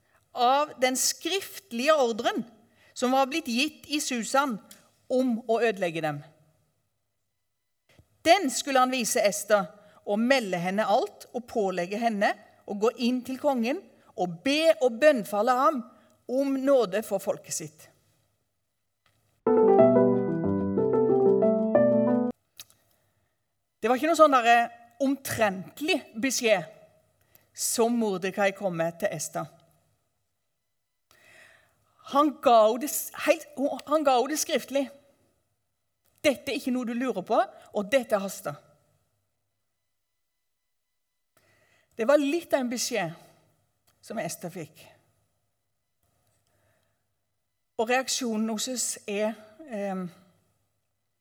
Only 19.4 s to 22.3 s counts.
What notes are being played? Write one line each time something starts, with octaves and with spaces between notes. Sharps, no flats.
B3 A4
A4
G3
G4
B2 E5
G3 B4
B3
E3
G2
G2
C3 A4
B3 A4
C3 G4
G4
G3 A4
A3 E5
A3
B2 D5
A3
B3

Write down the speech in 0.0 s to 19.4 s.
av den skriftlige ordren som var blitt gitt i Susan om å ødelegge dem. Den skulle han vise Ester og melde henne alt og pålegge henne å gå inn til kongen og be og bønnfalle ham om nåde for folket sitt.